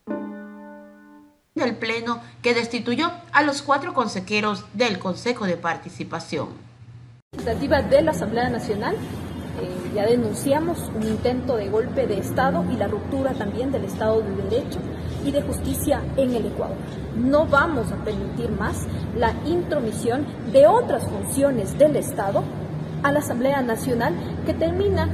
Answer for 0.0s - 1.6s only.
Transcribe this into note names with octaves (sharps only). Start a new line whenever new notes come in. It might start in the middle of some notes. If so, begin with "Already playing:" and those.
G#3 D4